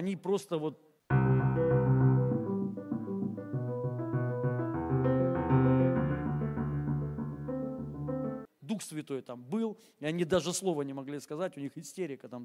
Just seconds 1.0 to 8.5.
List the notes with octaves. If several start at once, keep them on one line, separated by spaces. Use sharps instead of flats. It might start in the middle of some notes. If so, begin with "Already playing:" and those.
C2
C3
C2
E3
C2
C3
C2
E3
A2
G3
A2
D4
A2
G3
A2
D4
B2
B3
B2
E4
B2
B3
B2
E4
E2
C3
C4
F3
E2
C3
C4
F3
D2
D3
D2
A3
D2
D3
D2
A3
D2
D3
C4
A3
D2
D3
C4
A3